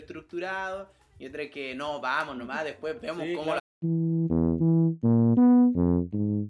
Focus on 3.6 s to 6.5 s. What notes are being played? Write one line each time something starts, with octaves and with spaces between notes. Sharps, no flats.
E3
E2
E3
A#2
B3
F2
G#2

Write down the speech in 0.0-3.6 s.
estructurado y otro que no, vamos nomás, después vemos Sí, cómo claro.